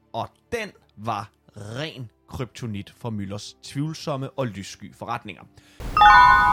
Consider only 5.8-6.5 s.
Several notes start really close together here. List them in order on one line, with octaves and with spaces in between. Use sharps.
D#6 G#5 F#6 C6 B5